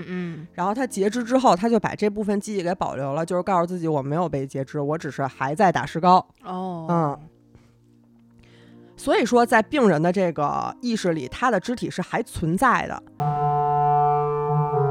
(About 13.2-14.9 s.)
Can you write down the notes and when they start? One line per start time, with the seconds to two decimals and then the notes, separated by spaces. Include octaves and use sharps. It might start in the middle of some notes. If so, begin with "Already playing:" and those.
Already playing: D3
14.50 D3
14.74 C#3